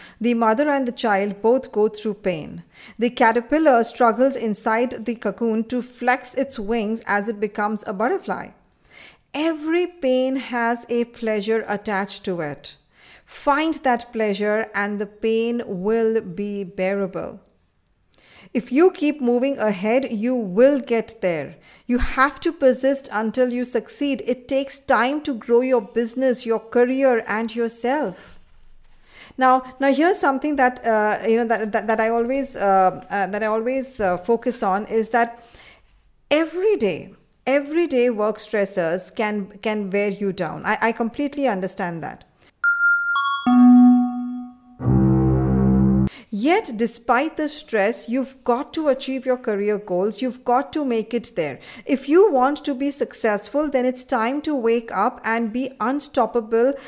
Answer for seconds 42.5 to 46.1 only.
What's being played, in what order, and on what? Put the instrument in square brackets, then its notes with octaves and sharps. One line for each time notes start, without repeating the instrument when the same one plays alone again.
[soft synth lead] F6
C#6
B3
[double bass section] C2